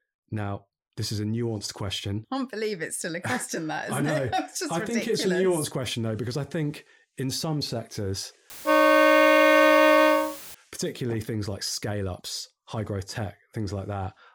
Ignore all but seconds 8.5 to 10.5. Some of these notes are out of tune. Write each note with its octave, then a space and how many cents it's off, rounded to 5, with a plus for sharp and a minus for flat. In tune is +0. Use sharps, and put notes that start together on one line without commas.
D#4 -25 C#5 +0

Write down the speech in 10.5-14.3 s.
particularly things like scale ups, high growth tech, things like that,